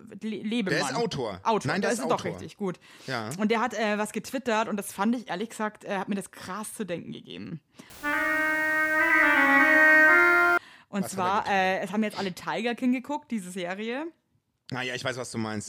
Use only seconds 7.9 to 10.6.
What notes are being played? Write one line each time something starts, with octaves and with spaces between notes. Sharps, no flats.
D4
D#4
E4
D#4
D4
C#4
C#4
D#4
F4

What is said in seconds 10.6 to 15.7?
Und Was zwar, äh, es haben jetzt alle Tiger King geguckt, diese Serie. Naja, ich weiß, was du meinst.